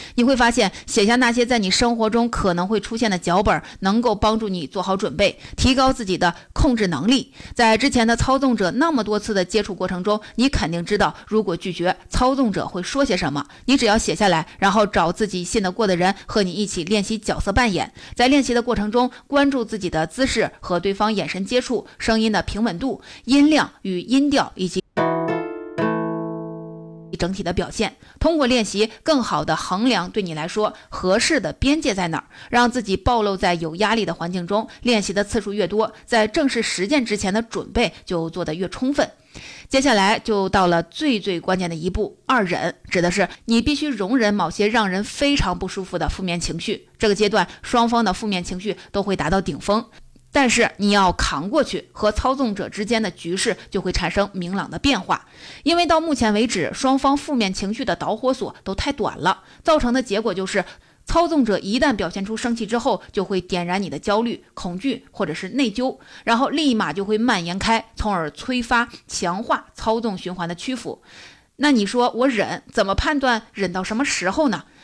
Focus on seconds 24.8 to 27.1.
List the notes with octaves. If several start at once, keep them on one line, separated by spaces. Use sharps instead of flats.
E3 D#4 F#4
F4 A4
E3 A3